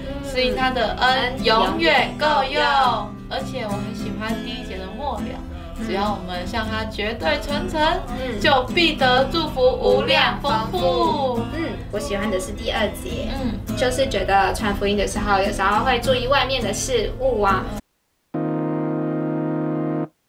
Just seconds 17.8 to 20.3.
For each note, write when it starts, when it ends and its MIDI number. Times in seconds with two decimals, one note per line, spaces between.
18.34 20.04 51
18.34 20.04 58
18.34 20.04 60
18.34 20.04 63
18.34 20.04 65